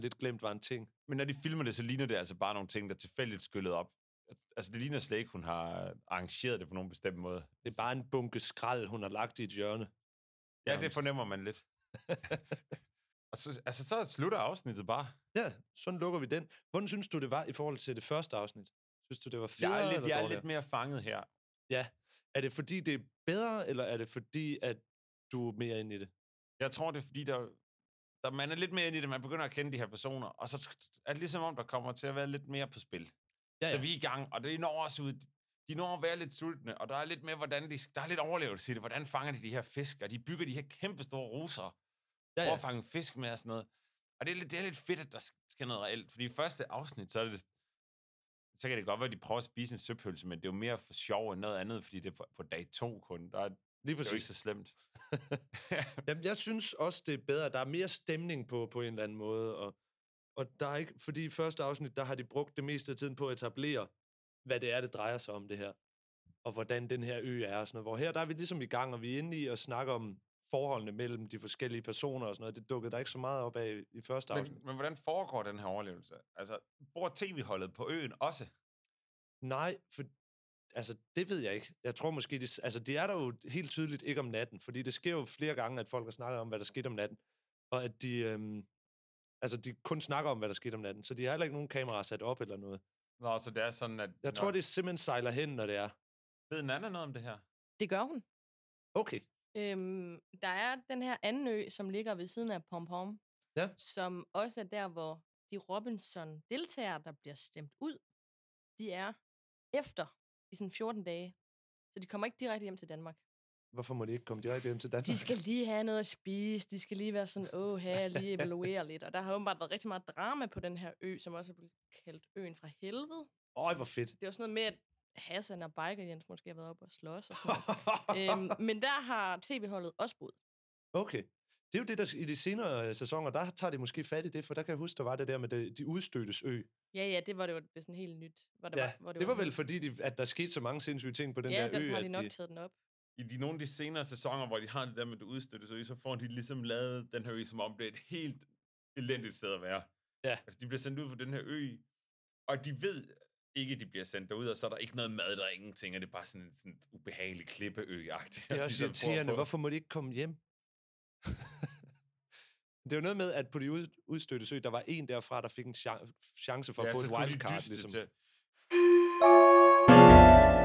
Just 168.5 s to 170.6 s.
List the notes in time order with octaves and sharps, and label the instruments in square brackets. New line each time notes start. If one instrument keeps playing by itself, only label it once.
[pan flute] F4
[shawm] C#5 [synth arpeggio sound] E5 G#5 D6
[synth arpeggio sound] C3 B3 [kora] F3 C#4 D4 [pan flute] G#4 [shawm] A5
[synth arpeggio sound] A1 E2 [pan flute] E5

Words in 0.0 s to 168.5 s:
lidt glemt var en ting. Men når de filmer det, så ligner det altså bare nogle ting, der tilfældigt skyllet op. Altså, det ligner slet ikke, hun har arrangeret det på nogen bestemt måde. Det er bare en bunke skrald, hun har lagt i et hjørne. Ja, det fornemmer man lidt. og så, altså, så slutter afsnittet bare. Ja, sådan lukker vi den. Hvordan synes du, det var i forhold til det første afsnit? Synes du, det var federe Jeg er, lidt, jeg er lidt mere fanget her. Ja. Er det fordi, det er bedre, eller er det fordi, at du er mere inde i det? Jeg tror, det er fordi, der, der, man er lidt mere inde i det. Man begynder at kende de her personer. Og så er det ligesom om, der kommer til at være lidt mere på spil. Ja, Så ja. vi er i gang, og det når også ud. De når at være lidt sultne, og der er lidt med, hvordan de, der er lidt overlevelse i det. Hvordan fanger de de her fisk, og de bygger de her kæmpe store ruser. Ja, Ja. For at fange fisk med og sådan noget. Og det er, lidt, det er lidt fedt, at der sker noget reelt. Fordi i første afsnit, så er det så kan det godt være, at de prøver at spise en søpølse, men det er jo mere for sjov end noget andet, fordi det er på, på dag to kun. Der er, Lige det er præcis. ikke så slemt. Jamen, jeg synes også, det er bedre. Der er mere stemning på, på en eller anden måde. Og, og der er ikke, fordi i første afsnit, der har de brugt det meste af tiden på at etablere, hvad det er, det drejer sig om det her. Og hvordan den her ø er og sådan noget. Hvor her, der er vi ligesom i gang, og vi er inde i at snakke om forholdene mellem de forskellige personer og sådan noget. Det dukkede der ikke så meget op af i første afsnit. Men, men hvordan foregår den her overlevelse? Altså, bor tv-holdet på øen også? Nej, for altså, det ved jeg ikke. Jeg tror måske, de, altså, de er der jo helt tydeligt ikke om natten, fordi det sker jo flere gange, at folk har snakket om, hvad der skete om natten, og at de, øhm, altså, de kun snakker om, hvad der skete om natten, så de har heller ikke nogen kameraer sat op eller noget. Nå, så det er sådan, at... Jeg tror, det simpelthen sejler hen, når det er. Ved Nana noget om det her? Det gør hun. Okay. Øhm, der er den her anden ø, som ligger ved siden af Pom Pom, Ja. som også er der, hvor de Robinson-deltagere, der bliver stemt ud, de er efter i sådan 14 dage. Så de kommer ikke direkte hjem til Danmark. Hvorfor må de ikke komme direkte hjem til Danmark? De skal lige have noget at spise, de skal lige være sådan, åh, her lige evaluere lidt. Og der har åbenbart været rigtig meget drama på den her ø, som også er blevet kaldt øen fra helvede. Øj, hvor fedt. Det var sådan noget med, at Hassan og Biker Jens måske har været oppe og slås og sådan øhm, men der har tv-holdet også boet. Okay. Det er jo det, der i de senere øh, sæsoner, der tager de måske fat i det, for der kan jeg huske, der var det der med det, de udstødtes ø. Ja, ja, det var det jo sådan helt nyt. Hvor det Ja, var, hvor det var sådan- vel fordi, de, at der skete så mange sindssyge ting på den ja, der ø. der har de nok taget den op. I de, nogle af de senere sæsoner, hvor de har det der med det udstøtte ø, så får de ligesom lavet den her ø, som om det er et helt elendigt sted at være. Ja. Altså, de bliver sendt ud på den her ø, og de ved, ikke de bliver sendt derud, og så er der ikke noget mad, der er ingenting, og det er bare sådan en sådan ubehagelig klippeø-agtigt. Det er også irriterende. Hvorfor må de ikke komme hjem? det er jo noget med, at på de ud, udstødte sø, der var en derfra, der fik en chan- chance for at få så et de wildcard. dyste Ligesom. Til.